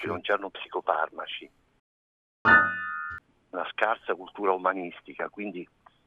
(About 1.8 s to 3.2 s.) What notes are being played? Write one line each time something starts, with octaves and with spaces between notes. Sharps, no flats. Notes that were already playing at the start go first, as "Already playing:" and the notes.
D#6 F6 F#6 A6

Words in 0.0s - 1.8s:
non c'erano psicofarmaci,